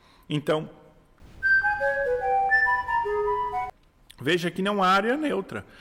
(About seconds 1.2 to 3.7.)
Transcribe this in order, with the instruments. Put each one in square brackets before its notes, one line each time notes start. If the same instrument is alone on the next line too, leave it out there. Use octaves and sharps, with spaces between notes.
[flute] G6
G#5
C#5
B4
G5
A6
B5
A#5
G#4
B5
F#5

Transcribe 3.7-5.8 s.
veja que não há área neutra.